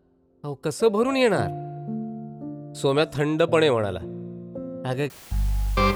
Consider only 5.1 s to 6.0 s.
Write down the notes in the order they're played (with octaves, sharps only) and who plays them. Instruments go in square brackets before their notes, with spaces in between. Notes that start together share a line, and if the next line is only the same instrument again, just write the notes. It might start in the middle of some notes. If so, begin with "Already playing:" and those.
[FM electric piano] G1
[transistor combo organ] G2 C5 D6